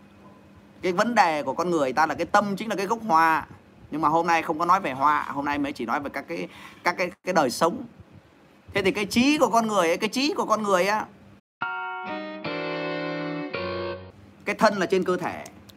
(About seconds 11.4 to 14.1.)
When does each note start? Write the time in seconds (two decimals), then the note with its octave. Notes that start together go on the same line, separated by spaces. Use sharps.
11.62 F#4 A#5 F6
12.03 G3 D#4
12.45 E3 D4 F#4 A#4 C5
13.55 F#2 F4 A#4 B4 C#5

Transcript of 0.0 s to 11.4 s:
cái vấn đề của con người ta là cái tâm chính là cái gốc họa, nhưng mà hôm nay không có nói về họa, hôm nay mới chỉ nói về các cái các cái cái đời sống. Thế thì cái trí của con người ấy, cái trí của con người á